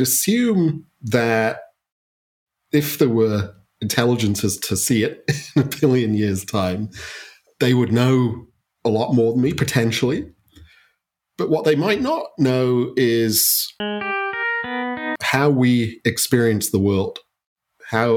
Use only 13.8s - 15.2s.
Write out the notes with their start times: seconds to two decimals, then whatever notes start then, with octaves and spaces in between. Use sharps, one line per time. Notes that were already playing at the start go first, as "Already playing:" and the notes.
Already playing: G#3
14.01 G4
14.33 A#4
14.64 B3
14.97 D#4